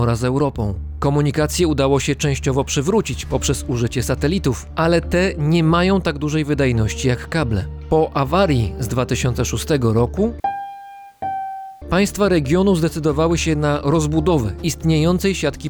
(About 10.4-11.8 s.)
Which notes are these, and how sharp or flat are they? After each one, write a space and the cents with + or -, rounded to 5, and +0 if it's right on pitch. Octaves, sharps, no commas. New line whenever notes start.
G5 +25
G5 -25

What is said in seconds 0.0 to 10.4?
oraz Europą. Komunikację udało się częściowo przywrócić poprzez użycie satelitów, ale te nie mają tak dużej wydajności jak kable. Po awarii z 2006 roku